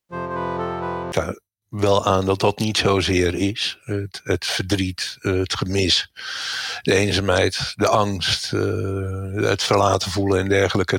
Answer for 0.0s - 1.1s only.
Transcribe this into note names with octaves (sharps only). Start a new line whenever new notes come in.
F2 C3 F3 C5
C5
B4
A4
B4